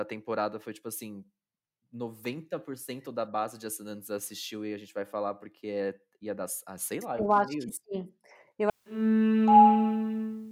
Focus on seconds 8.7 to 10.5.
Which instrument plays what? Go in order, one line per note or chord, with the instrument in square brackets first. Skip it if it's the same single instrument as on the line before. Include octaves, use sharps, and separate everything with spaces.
[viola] A3
[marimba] G#5